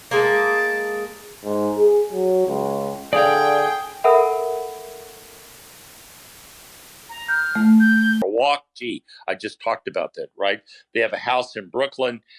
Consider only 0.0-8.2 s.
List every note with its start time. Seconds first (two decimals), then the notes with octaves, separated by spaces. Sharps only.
0.11 G#3 A#3 A5 D6
1.44 G#2
1.78 G#4
2.13 F#3
2.47 C#2
3.13 D3 G#4 D5 F5 G5
4.04 A4 A#4 E5 F#5 B5
7.09 A#5
7.28 F6 G6
7.55 A3
7.80 G6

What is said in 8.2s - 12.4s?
a walk. Gee, I just talked about that, right? They have a house in Brooklyn,